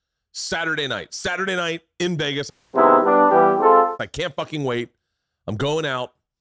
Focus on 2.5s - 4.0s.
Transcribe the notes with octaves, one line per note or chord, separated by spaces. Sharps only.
C3 D#3 G#3 B3 E4
G3 B3 D4
E3 G3 B3 E4 G4
G#3 C4 F4 A4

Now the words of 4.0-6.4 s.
I can't fucking wait. I'm going out.